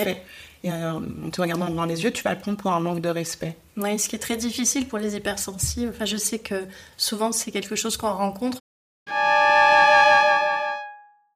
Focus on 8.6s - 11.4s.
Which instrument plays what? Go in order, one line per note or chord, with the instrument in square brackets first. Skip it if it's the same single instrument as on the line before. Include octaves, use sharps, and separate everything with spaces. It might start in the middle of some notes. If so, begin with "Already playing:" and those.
[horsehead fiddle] D5 A5 [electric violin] G#5